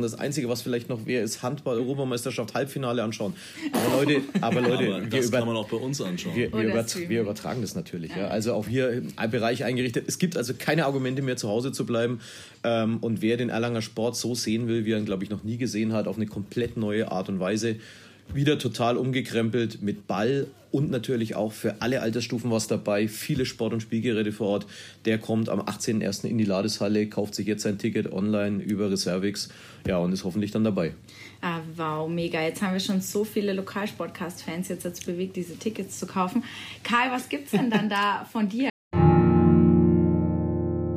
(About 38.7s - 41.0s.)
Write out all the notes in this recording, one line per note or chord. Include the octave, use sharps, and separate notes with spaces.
F2 A#2 D#3